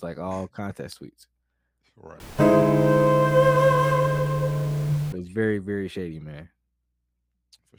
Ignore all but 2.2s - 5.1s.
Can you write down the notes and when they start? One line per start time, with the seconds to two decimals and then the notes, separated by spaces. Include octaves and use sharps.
2.39 D3 G#3 D#4 E4 C5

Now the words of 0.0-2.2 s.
like all contest tweets. Right.